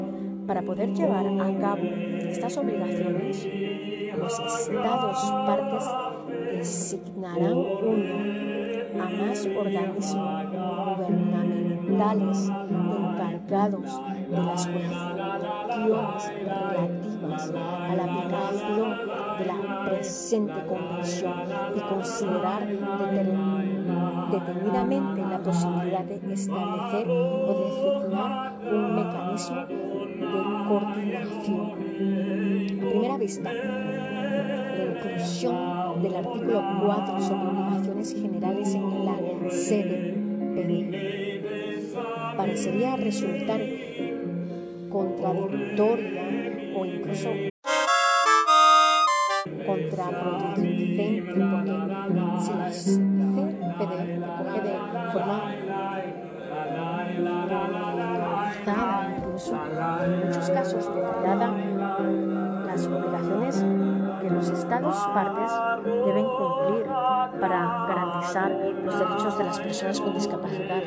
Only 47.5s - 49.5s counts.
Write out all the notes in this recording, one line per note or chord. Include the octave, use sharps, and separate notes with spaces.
C#4 D#4 C5
C#5 E5 F5
E4 A4 D6
D#4 F5 D#6
D5 C6
G4 D5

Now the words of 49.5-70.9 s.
contraproducente, porque si la CPD recoge de forma incluso en muchos casos detallada las obligaciones que los Estados partes deben cumplir para garantizar los derechos de las personas con discapacidad.